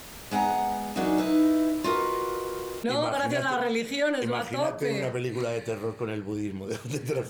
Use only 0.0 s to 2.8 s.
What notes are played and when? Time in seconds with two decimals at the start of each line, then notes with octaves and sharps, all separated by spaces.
0.31 G#3 B3 F#5 G#5 A#5
0.96 E2 F#3 A#3 D4 D#4
1.18 D#4 E4 B4
1.84 F4 F#4 A#4 B4 D#5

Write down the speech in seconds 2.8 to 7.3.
¿no? Imagínate- Gracias a las religiones, va a Imagínate tope. una película de terror con el budismo. De, de.